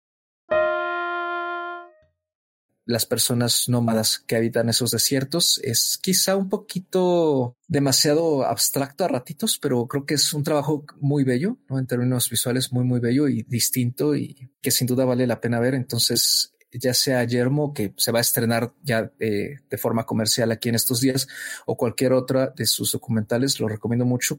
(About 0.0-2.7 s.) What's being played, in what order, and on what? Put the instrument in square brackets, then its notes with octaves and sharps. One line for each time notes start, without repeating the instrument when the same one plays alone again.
[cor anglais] F4 [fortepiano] D#5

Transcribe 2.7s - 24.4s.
las personas nómadas que habitan esos desiertos. Es quizá un poquito demasiado abstracto a ratitos, pero creo que es un trabajo muy bello, ¿no? en términos visuales, muy, muy bello y distinto y que sin duda vale la pena ver. Entonces, ya sea Yermo, que se va a estrenar ya eh, de forma comercial aquí en estos días, o cualquier otra de sus documentales, lo recomiendo mucho.